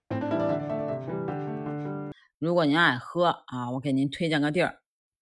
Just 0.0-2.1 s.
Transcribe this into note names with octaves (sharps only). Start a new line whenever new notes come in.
A2 C4
D4
E3 G3 E4
D5
D3 E5
D5
A3 E5
D5
C3 E5
E3 G3
D3 G4
A3
D3
G3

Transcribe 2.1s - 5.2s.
如果您爱喝啊，我给您推荐个地儿——